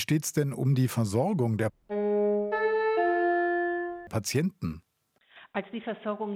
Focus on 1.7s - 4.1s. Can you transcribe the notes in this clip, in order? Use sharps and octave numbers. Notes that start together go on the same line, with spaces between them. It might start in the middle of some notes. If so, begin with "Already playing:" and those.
G#3
A4
F4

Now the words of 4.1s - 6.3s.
Patienten? Also die Versorgung